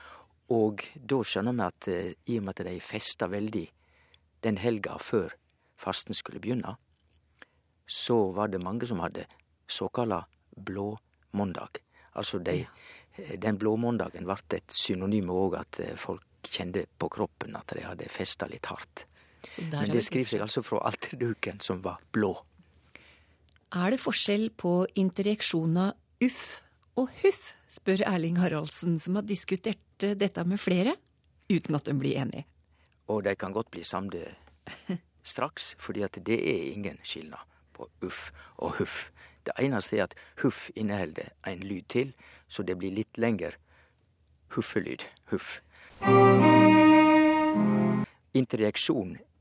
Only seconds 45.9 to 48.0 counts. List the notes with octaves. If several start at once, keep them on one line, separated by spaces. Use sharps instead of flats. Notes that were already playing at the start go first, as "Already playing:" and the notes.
A#2 G3 C4 G4
D#4
C3 F3 G#3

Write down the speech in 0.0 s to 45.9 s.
Og da skjønner vi at eh, i og med at de festa veldig den helga før fasten skulle begynne, så var det mange som hadde såkalla blåmåndag. Altså de, den blåmåndagen ble et synonym òg at eh, folk kjente på kroppen at de hadde festa litt hardt. Men det skriver seg altså fra alterduken som var blå. Er det forskjell på interreaksjona uff og huff, spør Erling Haraldsen, som har diskutert eh, dette med flere, uten at de blir enige. Og de kan godt bli samde straks, fordi at det er ingen skilnad på uff og huff. Det eneste er at huff inneholder en lyd til, så det blir litt lengre huffelyd. Huff.